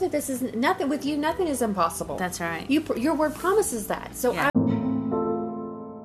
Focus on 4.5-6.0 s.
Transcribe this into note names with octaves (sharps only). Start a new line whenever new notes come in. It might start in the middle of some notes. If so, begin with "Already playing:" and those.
A2 E3 A#3 C4
C4
F4 A4